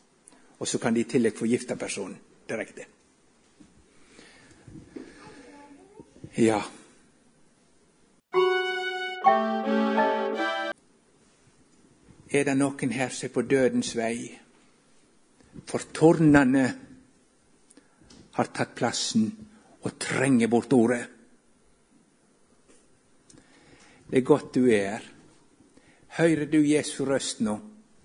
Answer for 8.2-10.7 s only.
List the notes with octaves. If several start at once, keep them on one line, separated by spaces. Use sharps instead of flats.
F#4 G4 F#5 B5
A3 G4 E5 G5 C#6
A3 C#4 G4
D#5 A5
E4 D5 G5